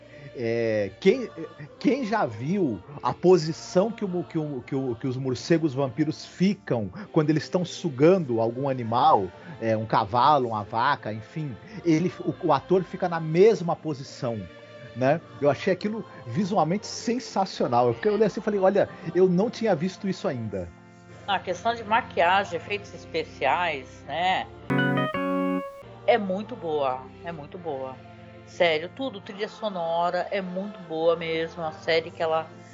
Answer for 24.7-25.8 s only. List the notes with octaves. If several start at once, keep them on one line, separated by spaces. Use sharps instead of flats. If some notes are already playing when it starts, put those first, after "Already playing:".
Already playing: C#3 F#3 B3
F#5
D#5
F#3 C#4 C#5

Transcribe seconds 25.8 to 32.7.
É muito boa. É muito boa. Sério, tudo, trilha sonora é muito boa mesmo. A série que ela